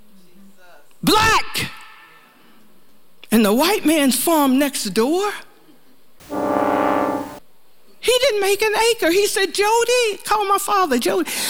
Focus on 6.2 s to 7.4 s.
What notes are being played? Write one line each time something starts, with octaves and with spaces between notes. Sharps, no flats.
C2 G#2 C#4 D4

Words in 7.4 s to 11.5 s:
didn't make an acre. He said, Jody, call my father, Jody,